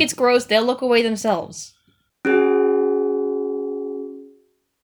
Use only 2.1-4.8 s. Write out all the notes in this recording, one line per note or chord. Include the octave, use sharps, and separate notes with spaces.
C#4 F#4 G#4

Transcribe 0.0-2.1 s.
it's gross, they'll look away themselves.